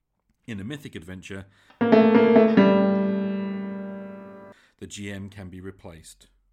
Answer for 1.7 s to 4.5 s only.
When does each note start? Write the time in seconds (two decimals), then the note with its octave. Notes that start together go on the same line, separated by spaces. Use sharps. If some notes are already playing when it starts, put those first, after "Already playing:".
1.81 A#3
1.92 A3
2.15 A#3
2.36 A3
2.57 G3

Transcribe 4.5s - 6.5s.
the GM can be replaced.